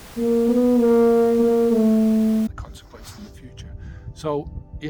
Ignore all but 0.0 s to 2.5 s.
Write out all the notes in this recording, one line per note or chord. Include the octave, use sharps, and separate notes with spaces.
A#3
B3
A#3
A#3
A3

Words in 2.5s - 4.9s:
the consequences in the future. So, you